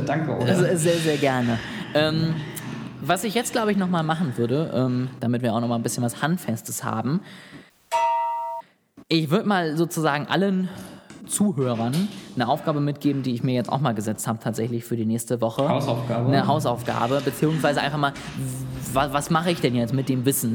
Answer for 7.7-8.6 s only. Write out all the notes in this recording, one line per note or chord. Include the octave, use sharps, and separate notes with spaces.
E5 A#5 D6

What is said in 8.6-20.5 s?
ich würde mal sozusagen allen Zuhörern eine Aufgabe mitgeben, die ich mir jetzt auch mal gesetzt habe, tatsächlich für die nächste Woche. Hausaufgabe. Eine Hausaufgabe, beziehungsweise einfach mal, was, was mache ich denn jetzt mit dem Wissen?